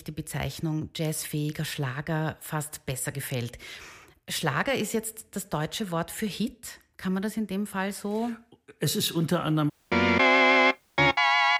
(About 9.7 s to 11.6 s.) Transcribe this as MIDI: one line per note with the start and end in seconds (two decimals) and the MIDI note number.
9.92 10.18 42
9.92 10.18 58
9.92 10.18 59
9.92 10.18 65
9.92 10.18 74
10.19 10.70 60
10.19 10.70 66
10.19 10.70 72
10.19 10.70 74
10.19 10.70 76
10.19 10.70 80
10.98 11.11 38
10.98 11.11 49
10.98 11.11 65
10.98 11.11 73
10.98 11.11 80
10.98 11.11 82
11.17 11.57 77
11.17 11.57 80
11.17 11.57 83
11.17 11.57 85